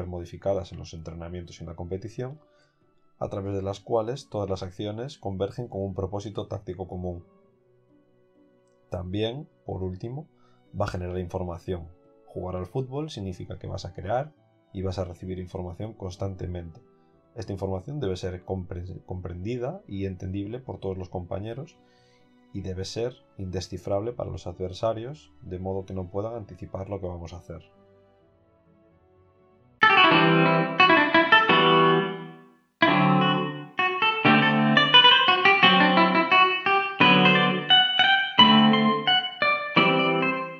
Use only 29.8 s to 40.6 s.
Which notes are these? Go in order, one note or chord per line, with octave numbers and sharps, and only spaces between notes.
A4
G4
F#4
E4
E3 G3 C4 D4
E4
F#4
E4
D4
E4
A4
E3 G3 B3 F#4
E4
D3 F#3 C4 D4
F#4
F#4
A4
D3 A3 C4 G4
A4
D5
B4
B4
C5
F#4
G4
F#3 C4 F#4
D4
E4
E4
F#4
G4
D3 F#3 B3 B4
C5
D5
F#5
F#5
G5
D3 A3 C4 B5
C6
F#5
D5
E3 G3 C4 D5
D5
C5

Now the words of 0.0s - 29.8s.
modificadas en los entrenamientos y en la competición, a través de las cuales todas las acciones convergen con un propósito táctico común. También, por último, va a generar información. Jugar al fútbol significa que vas a crear y vas a recibir información constantemente. Esta información debe ser comprendida y entendible por todos los compañeros y debe ser indescifrable para los adversarios, de modo que no puedan anticipar lo que vamos a hacer.